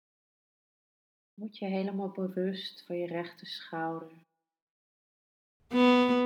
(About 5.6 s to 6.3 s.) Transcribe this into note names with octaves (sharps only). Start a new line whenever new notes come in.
B3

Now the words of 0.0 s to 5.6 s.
Word je helemaal bewust van je rechter schouder.